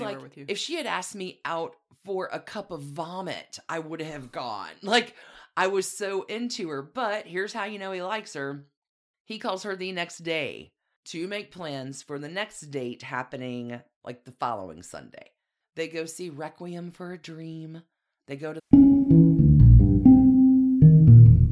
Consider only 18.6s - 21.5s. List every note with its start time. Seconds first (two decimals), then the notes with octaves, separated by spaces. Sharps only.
18.73 C#4
19.10 E3
19.39 D2
19.60 A#1
19.80 G2
20.05 C4
20.82 D#3
21.07 A#2
21.26 E1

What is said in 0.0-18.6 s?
anywhere like, with you. if she had asked me out for a cup of vomit, I would have gone. Like I was so into her. But here's how you know he likes her. He calls her the next day to make plans for the next date happening like the following Sunday. They go see Requiem for a Dream. They go to